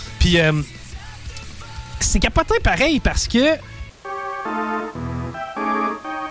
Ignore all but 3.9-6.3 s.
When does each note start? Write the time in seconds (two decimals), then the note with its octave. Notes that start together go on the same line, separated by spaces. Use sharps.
4.05 G4 C#5
4.45 A3 D#4 F4 A4
4.95 E2 B2
5.34 E5 G5
5.57 A3 C#4 D#4 G#4 D6
6.05 D#4 C#5 G5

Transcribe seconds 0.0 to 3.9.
Puis euh, c'est capoté pareil parce que